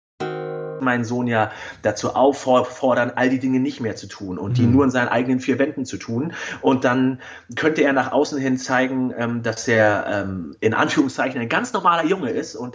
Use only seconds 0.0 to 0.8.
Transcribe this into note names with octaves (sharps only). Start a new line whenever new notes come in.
D#3 C4 F#4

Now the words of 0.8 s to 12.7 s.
meinen Sohn ja dazu auffordern, all die Dinge nicht mehr zu tun und die mhm. nur in seinen eigenen vier Wänden zu tun. Und dann könnte er nach außen hin zeigen, ähm, dass er ähm, in Anführungszeichen ein ganz normaler Junge ist und